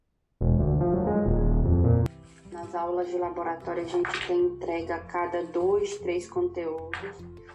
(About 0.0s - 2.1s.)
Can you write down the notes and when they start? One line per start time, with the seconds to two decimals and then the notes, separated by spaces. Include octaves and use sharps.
0.41 E1
0.59 D2
0.80 F3
0.94 F#2
1.07 G#3
1.26 D#1
1.65 F2
1.84 A#2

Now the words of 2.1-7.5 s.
Nas aulas de laboratório a gente tem entrega a cada dois, três conteúdos